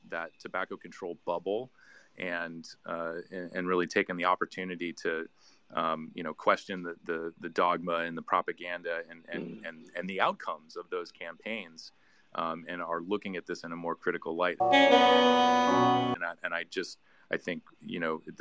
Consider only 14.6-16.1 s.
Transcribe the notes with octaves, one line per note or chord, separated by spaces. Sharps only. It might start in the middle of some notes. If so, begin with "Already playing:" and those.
Already playing: A#2 F#3 A#3
C#4
B3
B2 F#3 C#4